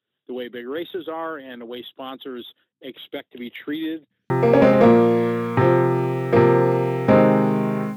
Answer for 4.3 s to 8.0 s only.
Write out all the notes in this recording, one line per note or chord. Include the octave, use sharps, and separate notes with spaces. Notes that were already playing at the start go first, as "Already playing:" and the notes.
Already playing: C3 F3
A#3
C#4
G#3 C4
C4
A#2 F3 A#3
C3 F3
C3 F3 A#3
C3 D#3 G#3 C4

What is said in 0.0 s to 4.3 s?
the way big races are and the way sponsors expect to be treated